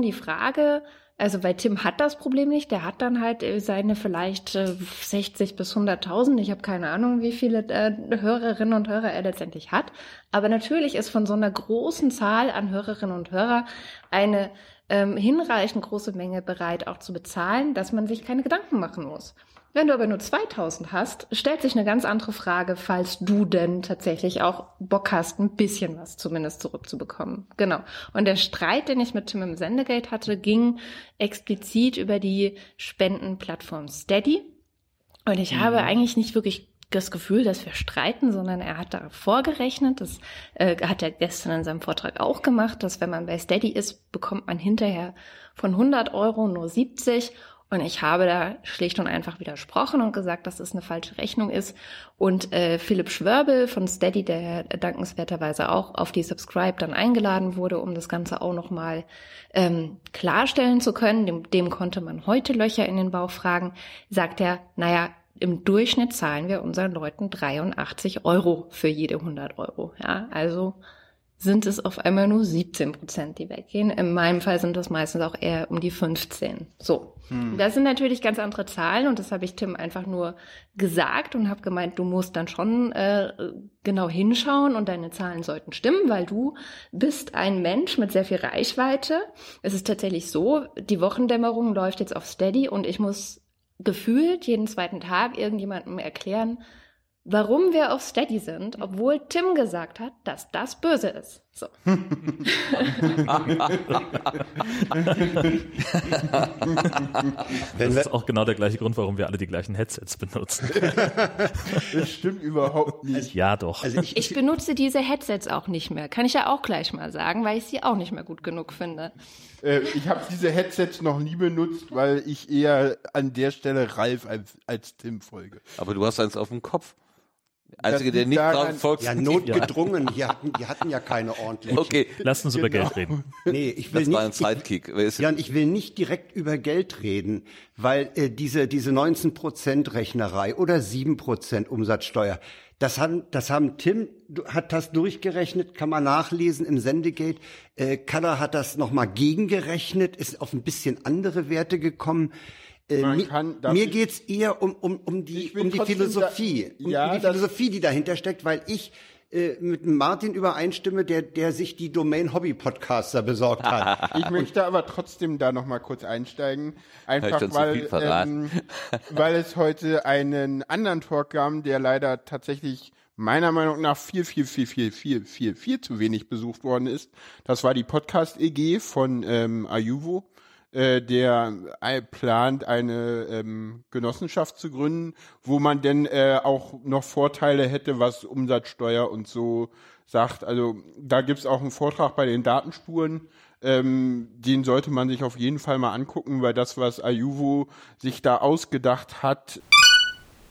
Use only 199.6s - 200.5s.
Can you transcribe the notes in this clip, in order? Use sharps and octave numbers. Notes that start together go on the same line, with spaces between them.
D6
D#7
F#6